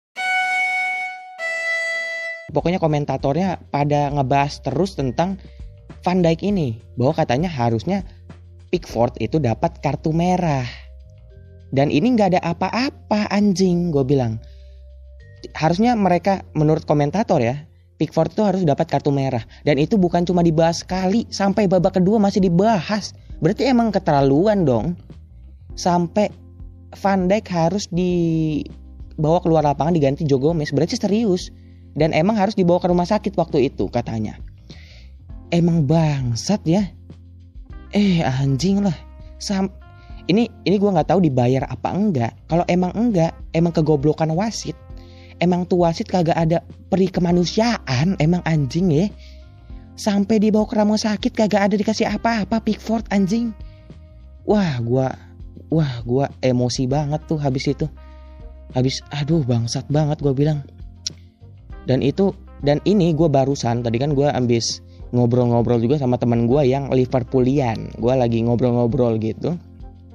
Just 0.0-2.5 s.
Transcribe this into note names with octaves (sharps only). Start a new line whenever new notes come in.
F#5
E5